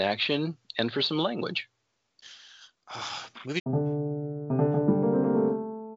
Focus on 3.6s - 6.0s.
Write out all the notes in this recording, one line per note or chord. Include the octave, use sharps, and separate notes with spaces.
C3
D3
C3
D3
D3
G3
A#3
C4
A#3
A3